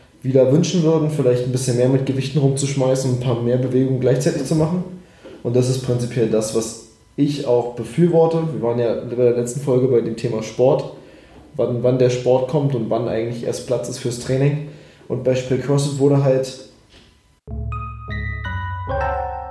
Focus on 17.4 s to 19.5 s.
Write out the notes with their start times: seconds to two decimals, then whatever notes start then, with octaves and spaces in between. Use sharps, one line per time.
17.48 C#2 A2
17.72 D#6
18.08 C#2 G#2 A#6 B6
18.44 F#2 B5 F#6 A#6
18.87 C#2 C3 C5 C#5 G5
19.00 F#5 G5 A5 A#5 E6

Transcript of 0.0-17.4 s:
wieder wünschen würden, vielleicht ein bisschen mehr mit Gewichten rumzuschmeißen und ein paar mehr Bewegungen gleichzeitig zu machen. Und das ist prinzipiell das, was ich auch befürworte. Wir waren ja in der letzten Folge bei dem Thema Sport, wann, wann der Sport kommt und wann eigentlich erst Platz ist fürs Training. Und bei Spiel CrossFit wurde halt